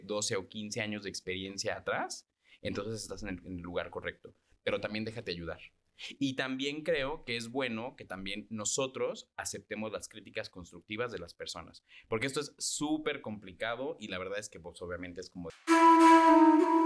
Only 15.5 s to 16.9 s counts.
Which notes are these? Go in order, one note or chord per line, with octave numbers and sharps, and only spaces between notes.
E4
E4
D#4
F#4
E4